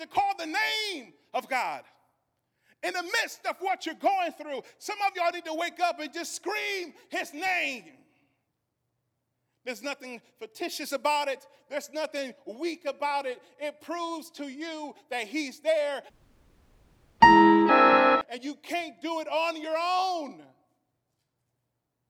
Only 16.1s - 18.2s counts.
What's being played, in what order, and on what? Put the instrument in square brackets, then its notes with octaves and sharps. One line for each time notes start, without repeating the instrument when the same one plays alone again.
[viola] G#3 E4 [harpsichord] A#5
[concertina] C4 D4 G#5 [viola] A#4 E5